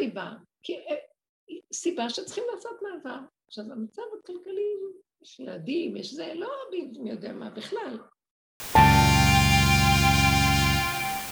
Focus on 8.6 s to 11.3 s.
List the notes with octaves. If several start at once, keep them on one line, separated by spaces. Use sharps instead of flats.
C#2 F#2 A#2 F4 G5 A5